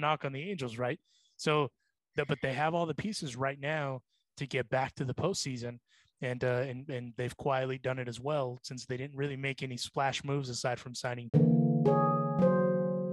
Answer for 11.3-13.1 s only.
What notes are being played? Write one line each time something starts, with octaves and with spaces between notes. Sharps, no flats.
D3 E3 A#3
G#4 C#5
F#3 C5